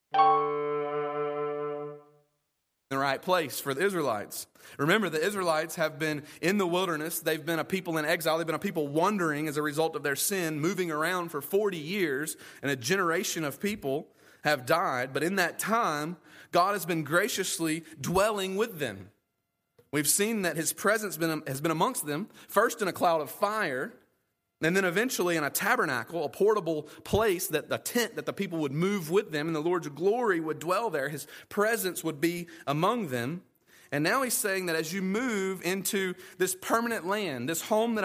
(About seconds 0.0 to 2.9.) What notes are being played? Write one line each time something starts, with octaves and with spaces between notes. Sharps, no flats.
D3 G5 C#6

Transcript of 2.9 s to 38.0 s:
the right place for the Israelites. Remember, the Israelites have been in the wilderness. They've been a people in exile. They've been a people wandering as a result of their sin, moving around for 40 years, and a generation of people have died. But in that time, God has been graciously dwelling with them. We've seen that his presence has been amongst them, first in a cloud of fire, and then eventually in a tabernacle, a portable place that the tent that the people would move with them, and the Lord's glory would dwell there. His presence would be among them. And now he's saying that as you move into this permanent land, this home that